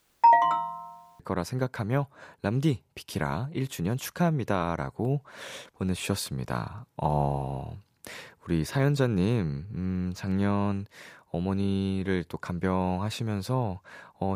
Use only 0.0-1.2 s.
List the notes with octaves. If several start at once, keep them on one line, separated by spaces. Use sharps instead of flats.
A#5
F5
C6
E6